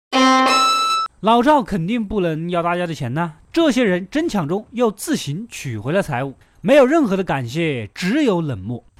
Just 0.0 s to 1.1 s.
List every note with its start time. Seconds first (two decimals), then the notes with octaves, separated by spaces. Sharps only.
0.13 C4
0.47 E6